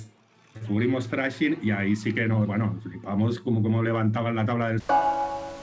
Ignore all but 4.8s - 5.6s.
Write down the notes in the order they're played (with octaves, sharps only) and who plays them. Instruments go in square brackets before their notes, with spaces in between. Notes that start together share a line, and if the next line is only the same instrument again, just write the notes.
[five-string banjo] E3 C#4 F#5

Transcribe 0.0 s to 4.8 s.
descubrimos thrashing y ahí sí que no, bueno, flipamos como, como levantaban la tabla del